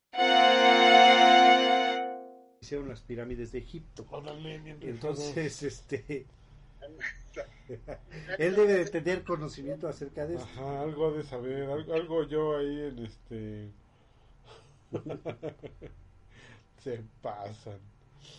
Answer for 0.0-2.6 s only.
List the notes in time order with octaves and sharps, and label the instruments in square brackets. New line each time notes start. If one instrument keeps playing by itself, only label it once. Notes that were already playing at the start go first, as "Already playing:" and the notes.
[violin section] A#3 C4 F4 F#5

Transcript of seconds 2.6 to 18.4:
hicieron las pirámides de Egipto. Órale, Entonces, este, Él debe de tener conocimiento acerca de eso. Ajá, algo de saber, algo, algo yo ahí en este... Se pasan.